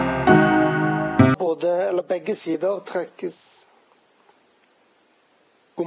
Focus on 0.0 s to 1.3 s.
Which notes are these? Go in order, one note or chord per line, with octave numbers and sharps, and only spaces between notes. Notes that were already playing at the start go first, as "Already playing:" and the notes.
Already playing: C#2 C3 F3 C4
D#3 G#3 D#4 F#4
C3